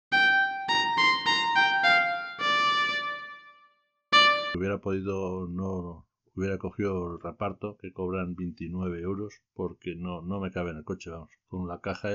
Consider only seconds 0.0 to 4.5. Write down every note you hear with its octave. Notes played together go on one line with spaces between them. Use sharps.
G5
A#5
C6
A#5
G5
F5
D5
D5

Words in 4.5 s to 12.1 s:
hubiera podido, no hubiera cogido el reparto, que cobran 29 euros, porque no, no me cabe en el coche, vamos. Con la caja